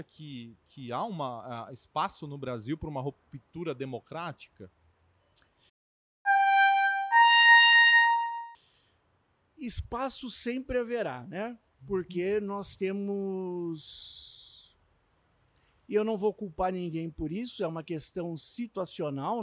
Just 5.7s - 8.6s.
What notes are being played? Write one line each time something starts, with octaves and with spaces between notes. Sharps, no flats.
G5
A#5